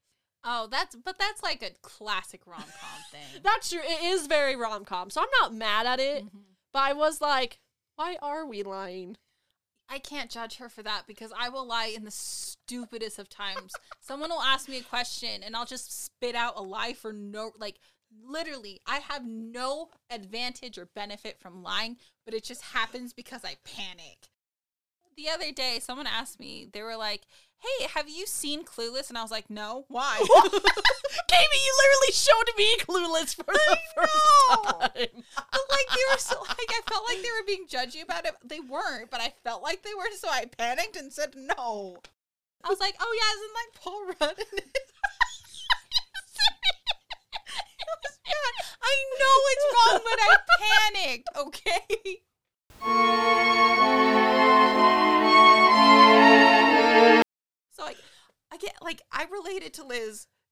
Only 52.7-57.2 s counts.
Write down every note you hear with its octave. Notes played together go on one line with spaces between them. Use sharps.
A#3 F4 A4 C#6
A3 C4 F#4 A4
C6
A3 D#4 F#4
C#6
A3 C#4 F4 A4 C6
A#5
A#3 D#4 A4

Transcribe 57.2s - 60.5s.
so like I get like I related to Liz